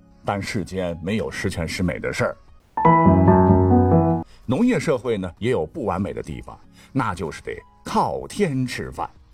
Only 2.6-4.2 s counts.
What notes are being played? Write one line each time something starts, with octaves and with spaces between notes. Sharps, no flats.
A5
E3 B5
F#2
F#2 A5
F#2
B3
E3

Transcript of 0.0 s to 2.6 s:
但世间没有十全十美的事儿，